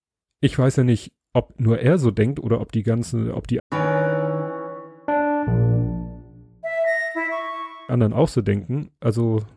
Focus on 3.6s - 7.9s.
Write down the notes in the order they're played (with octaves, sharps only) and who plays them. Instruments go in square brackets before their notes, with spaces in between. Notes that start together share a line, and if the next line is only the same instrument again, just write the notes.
[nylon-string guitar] D#3 D4 B4 [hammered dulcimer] E3 C#4
[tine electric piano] D4
A#1
[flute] E5
A#6
E4
C#6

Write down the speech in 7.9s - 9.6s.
anderen auch so denken. Also,